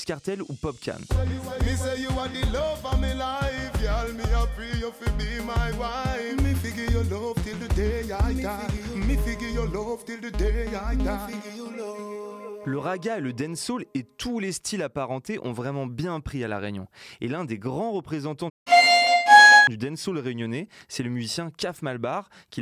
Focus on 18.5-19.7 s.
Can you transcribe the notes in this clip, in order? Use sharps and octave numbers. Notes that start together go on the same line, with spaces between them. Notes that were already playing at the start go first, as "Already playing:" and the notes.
F5
G#5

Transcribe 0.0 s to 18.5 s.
Cartel ou Popcan. Me say you are the love of my life, girl. Me a pray you fi be my wife. Me figure your love till the day I die. Me figure your love till the day I die. Le raga et le dancehall et tous les styles apparentés ont vraiment bien pris à La Réunion. Et l'un des grands représentants